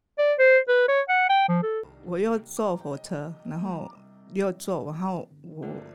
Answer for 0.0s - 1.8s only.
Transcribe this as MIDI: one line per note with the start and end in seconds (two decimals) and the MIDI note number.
0.18 0.33 74
0.39 0.59 72
0.68 0.86 71
0.88 1.01 73
1.09 1.26 78
1.29 1.45 79
1.48 1.61 53
1.63 1.80 69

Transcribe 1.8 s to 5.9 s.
我又坐火车，然后又坐，然后我。